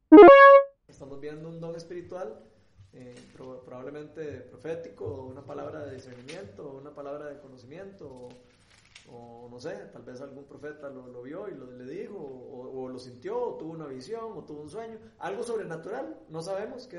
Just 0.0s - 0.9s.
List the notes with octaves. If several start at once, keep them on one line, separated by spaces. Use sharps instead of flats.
D#4
G#4
F4
C#5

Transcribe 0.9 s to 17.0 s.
Estamos viendo un don espiritual, eh, pro- probablemente profético, una palabra de discernimiento, una palabra de conocimiento, o, o no sé, tal vez algún profeta lo, lo vio y lo, le dijo, o, lo sintió, o tuvo una visión, o tuvo un sueño, algo sobrenatural, no sabemos qué